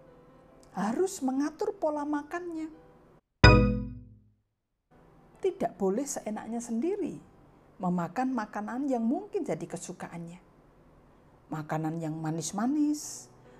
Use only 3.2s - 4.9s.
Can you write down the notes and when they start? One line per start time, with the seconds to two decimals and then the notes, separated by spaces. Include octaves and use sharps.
3.44 A1 G#2 B2 B4 D#6 D#7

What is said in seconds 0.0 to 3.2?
harus mengatur pola makannya.